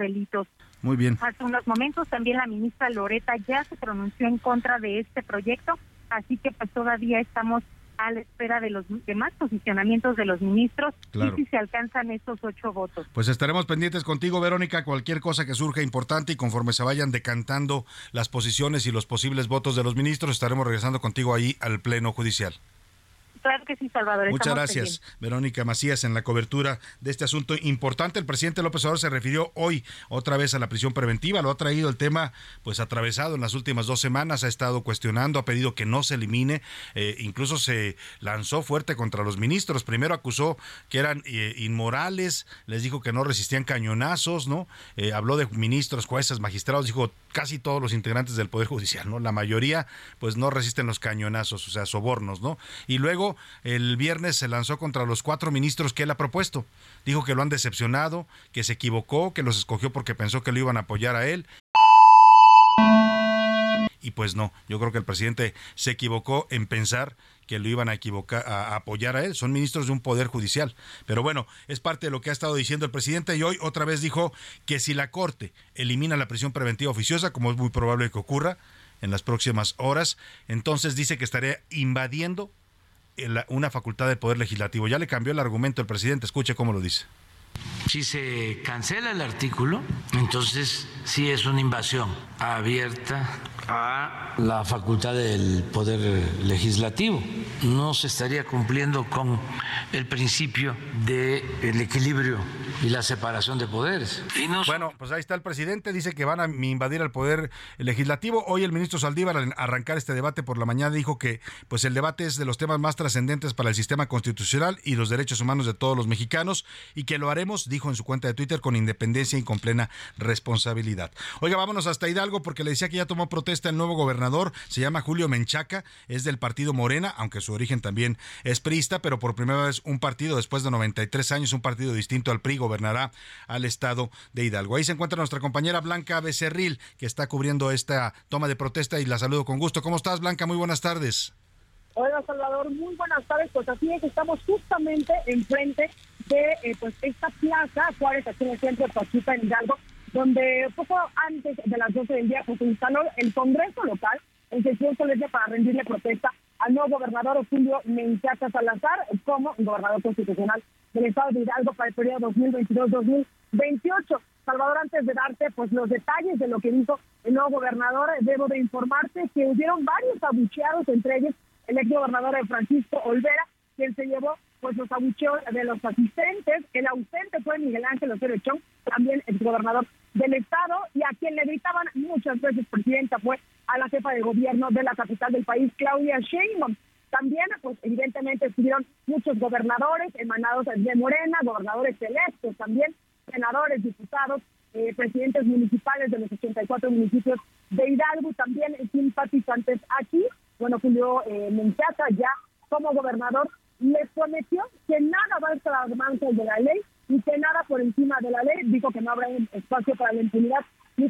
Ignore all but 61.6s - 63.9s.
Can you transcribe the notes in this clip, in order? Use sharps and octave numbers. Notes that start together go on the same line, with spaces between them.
A5 B5
A3